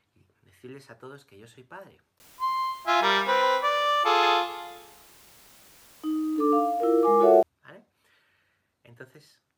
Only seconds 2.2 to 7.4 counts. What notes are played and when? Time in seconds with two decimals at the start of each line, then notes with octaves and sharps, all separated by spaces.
2.40 C6
2.87 F4 E5 G#5
3.02 G3 A#4
3.28 C4 B4
3.63 D5
4.05 F4 G#4 A4
6.04 D#4
6.36 D4 A4 D6
6.52 F5
6.80 E4 F4 A#4
7.03 G#3 A#4 G#5 D6
7.20 F4 F#4 A4 C#5 E5 F#5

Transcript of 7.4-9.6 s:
¿vale? Entonces,